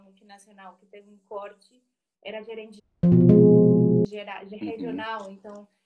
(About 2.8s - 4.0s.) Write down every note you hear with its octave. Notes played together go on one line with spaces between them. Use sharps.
F3
B2
C3
G#3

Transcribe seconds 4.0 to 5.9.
geral, uhum. regional, uhum. então